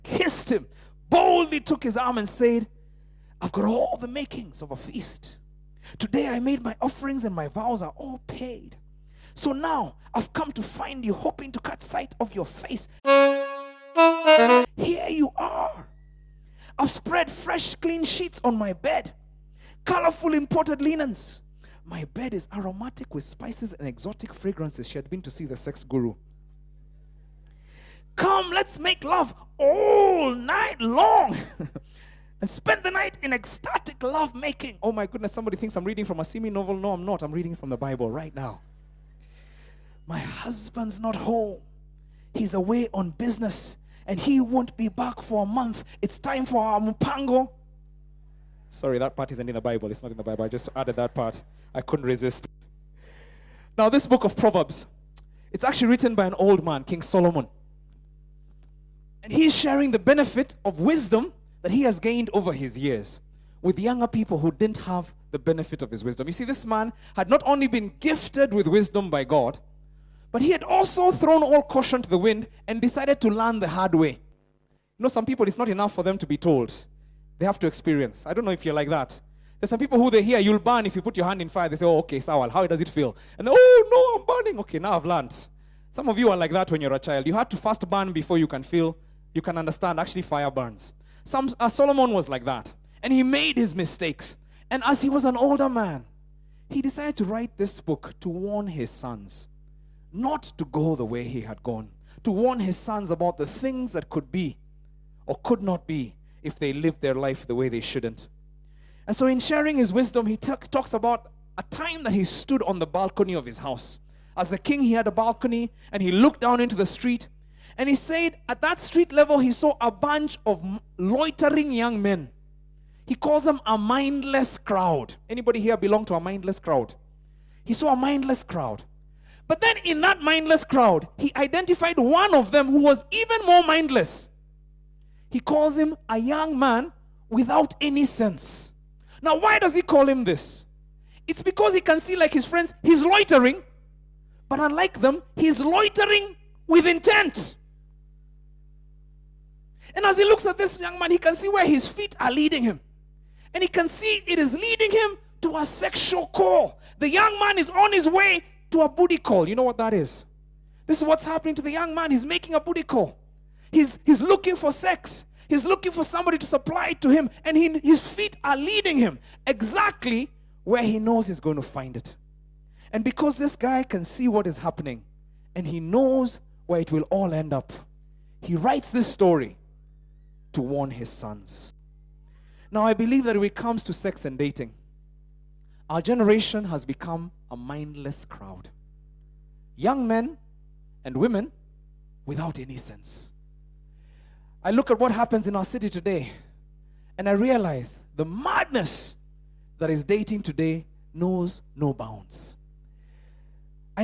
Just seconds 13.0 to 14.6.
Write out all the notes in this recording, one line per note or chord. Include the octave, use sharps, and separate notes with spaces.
C#4
E4
D#4
A#3
B3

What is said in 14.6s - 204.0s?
Here you are. I've spread fresh, clean sheets on my bed, colorful imported linens. My bed is aromatic with spices and exotic fragrances. She had been to see the sex guru. Come, let's make love all night long and spend the night in ecstatic love making. Oh my goodness, somebody thinks I'm reading from a semi novel. No, I'm not. I'm reading from the Bible right now. My husband's not home, he's away on business and he won't be back for a month. It's time for our mupango. Sorry, that part isn't in the Bible. It's not in the Bible. I just added that part. I couldn't resist. Now, this book of Proverbs, it's actually written by an old man, King Solomon. And he's sharing the benefit of wisdom that he has gained over his years with younger people who didn't have the benefit of his wisdom. You see, this man had not only been gifted with wisdom by God, but he had also thrown all caution to the wind and decided to learn the hard way. You know, some people, it's not enough for them to be told, they have to experience. I don't know if you're like that. There's some people who they hear you'll burn if you put your hand in fire. They say, oh, okay, Sawal, how does it feel? And oh, no, I'm burning. Okay, now I've learned. Some of you are like that when you're a child. You had to first burn before you can feel, you can understand actually fire burns. Some, uh, Solomon was like that. And he made his mistakes. And as he was an older man, he decided to write this book to warn his sons not to go the way he had gone, to warn his sons about the things that could be or could not be if they live their life the way they shouldn't. And so, in sharing his wisdom, he t- talks about a time that he stood on the balcony of his house. As the king, he had a balcony and he looked down into the street. And he said, at that street level, he saw a bunch of loitering young men. He calls them a mindless crowd. Anybody here belong to a mindless crowd? He saw a mindless crowd. But then in that mindless crowd, he identified one of them who was even more mindless. He calls him a young man without any sense. Now, why does he call him this? It's because he can see, like his friends, he's loitering, but unlike them, he's loitering with intent. And as he looks at this young man, he can see where his feet are leading him. And he can see it is leading him to a sexual call. The young man is on his way to a booty call. You know what that is? This is what's happening to the young man. He's making a booty call. He's, he's looking for sex. He's looking for somebody to supply it to him, and he, his feet are leading him exactly where he knows he's going to find it. And because this guy can see what is happening and he knows where it will all end up, he writes this story to warn his sons. Now, I believe that when it comes to sex and dating, our generation has become a mindless crowd. Young men and women without any sense. I look at what happens in our city today and I realize the madness that is dating today knows no bounds. I